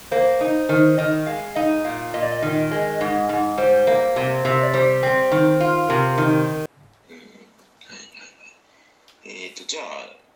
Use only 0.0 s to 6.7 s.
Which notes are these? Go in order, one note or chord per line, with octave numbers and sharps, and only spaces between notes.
A#3 C5
D#4
D#3 C5
D#3 D#5
G#3 F5
D#4 D#5
A#2 F5
A#2 D#5
D5
D#5
D#3 D#5
G#3 D#5
G#2 D#5
G#2
G3 C5
A#3
C3
C3
D5
G3 C5
C4
D#3
F4
C3 A#4
D#3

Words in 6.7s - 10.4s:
はいはいはい、えっ、ー、とじゃあ